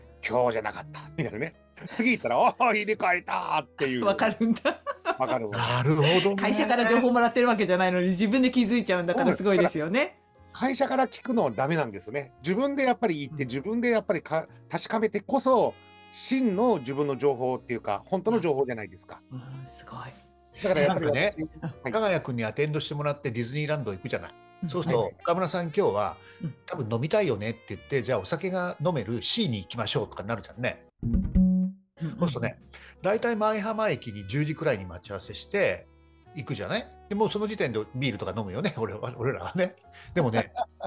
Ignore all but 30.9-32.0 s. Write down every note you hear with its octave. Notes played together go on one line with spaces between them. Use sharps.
A#2
F#3
D#3
F#3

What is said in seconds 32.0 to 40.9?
うん、そうするとね、大体舞浜駅に10時くらいに待ち合わせして、行くじゃない？でもうその時点でビールとか飲むよね、俺は俺らはね。でもね、